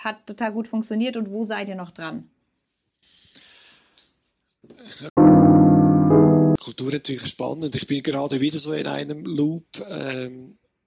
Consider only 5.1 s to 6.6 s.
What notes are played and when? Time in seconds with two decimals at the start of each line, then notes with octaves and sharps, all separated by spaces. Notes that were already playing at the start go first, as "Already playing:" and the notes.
5.17 G2 D#3 G3 C4 F4
6.10 D#3 G3 B3 E4 G#4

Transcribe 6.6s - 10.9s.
Kultur natürlich spannend. Ich bin gerade wieder so in einem Loop. Ähm,